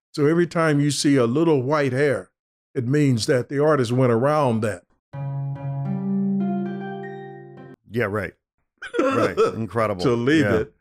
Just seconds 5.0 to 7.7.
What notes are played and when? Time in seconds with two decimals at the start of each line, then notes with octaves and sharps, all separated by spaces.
5.13 C#3
5.55 C#3
5.85 G3
6.40 F4
6.65 G4
6.81 G5
7.03 A#6
7.57 C4